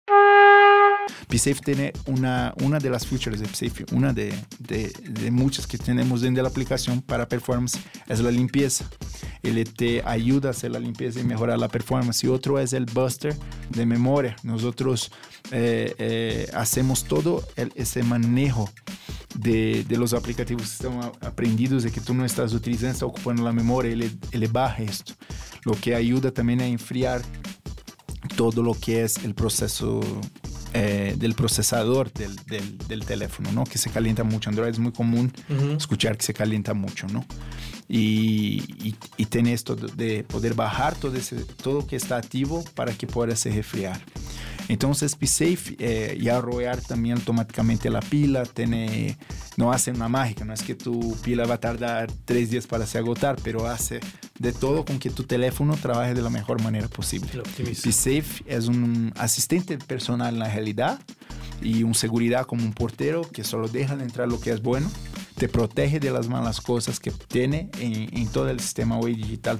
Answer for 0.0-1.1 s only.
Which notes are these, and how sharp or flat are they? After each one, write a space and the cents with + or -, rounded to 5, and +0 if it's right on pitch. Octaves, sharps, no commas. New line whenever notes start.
G#4 -40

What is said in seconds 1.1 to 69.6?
PSafe tiene una, una de las features de PSafe, una de, de, de que tenemos dentro de la aplicación para performance, es la limpieza. Él te ayuda a hacer la limpieza y mejorar la performance. Y otro es el buster de memoria. Nosotros eh, eh, hacemos todo el, ese manejo de, los aplicativos que están aprendidos y que tú no estás utilizando, está ocupando la memoria, él, él baja esto, lo que ayuda también a enfriar todo lo que es el proceso eh, del procesador del, del, del, teléfono, ¿no? Que se calienta mucho. Android es muy común uh -huh. escuchar que se calienta mucho, ¿no? Y, y, y tiene esto de poder bajar todo, ese, todo que está activo para que pueda se refriar. Entonces, PSafe eh, ya roer también automáticamente la pila, tiene, no hace una mágica, no es que tu pila va a tardar tres días para se agotar, pero hace de todo con que tu teléfono trabaje de la mejor manera posible. PSafe es un asistente personal en la realidad y un seguridad como un portero que solo deja de entrar lo que es bueno, te protege de las malas cosas que tiene en, en todo el sistema web digital